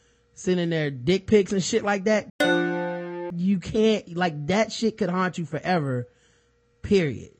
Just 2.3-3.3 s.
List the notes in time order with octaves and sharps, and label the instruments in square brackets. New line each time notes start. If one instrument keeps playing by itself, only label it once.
[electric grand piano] F3 C5 [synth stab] D4 [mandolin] F#5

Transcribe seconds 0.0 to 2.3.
sending their dick pics and shit like that.